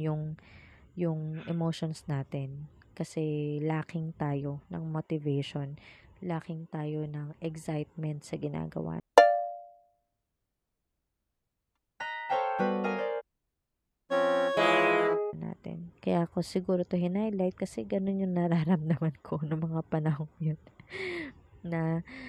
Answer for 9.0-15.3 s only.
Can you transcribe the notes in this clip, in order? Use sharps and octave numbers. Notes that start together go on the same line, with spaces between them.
D5 F5
D#5 A#5 F#6 A#6 B6
A4 C5 C#5 F5 G5 A5
G3 B3 F#4 B4
A#4 D#5 F5 G#5
C5 D5
F3 C4 C#4 C#5
E3 F3 G#3 E4 F4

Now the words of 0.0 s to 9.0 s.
yung, yung emotions natin. Kasi lacking tayo ng motivation. Lacking tayo ng excitement sa ginagawa